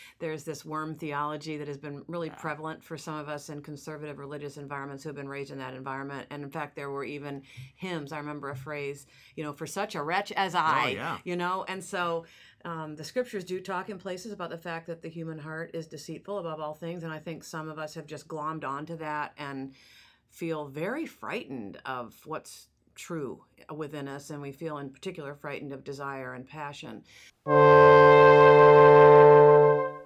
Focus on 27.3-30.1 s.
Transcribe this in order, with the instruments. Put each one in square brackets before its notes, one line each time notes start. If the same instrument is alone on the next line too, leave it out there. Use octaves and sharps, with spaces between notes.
[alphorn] D3 [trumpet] C5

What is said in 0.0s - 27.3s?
There's this worm theology that has been really prevalent for some of us in conservative religious environments who have been raised in that environment. And in fact, there were even hymns. I remember a phrase, you know, for such a wretch as I, oh, yeah. you know. And so um, the scriptures do talk in places about the fact that the human heart is deceitful above all things. And I think some of us have just glommed onto that and feel very frightened of what's true within us, and we feel in particular frightened of desire and passion.